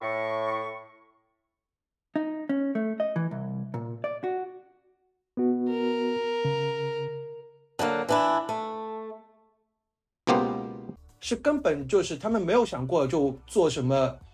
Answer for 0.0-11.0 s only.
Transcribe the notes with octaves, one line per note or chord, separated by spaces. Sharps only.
A2 C#6
D#4
C#4
A3
D#5
E3
C2
A#2
D5
F#4
B3 F#4
A#4
C#3
D3 F#3 G#3 A#3
E3 D4 E4
A3
C#2 B2 A#3 B3 G4 C5